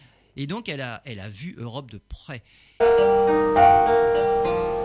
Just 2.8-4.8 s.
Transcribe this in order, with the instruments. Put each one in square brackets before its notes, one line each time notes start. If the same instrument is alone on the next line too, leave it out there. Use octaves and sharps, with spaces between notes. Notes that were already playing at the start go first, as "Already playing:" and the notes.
Already playing: [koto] A#3 [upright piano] E5 F#5
[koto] G3
D#4
[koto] F#4 [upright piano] F5 G5
[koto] A#3
G3
F3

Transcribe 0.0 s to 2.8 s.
Et donc elle a, elle a vu Europe de près.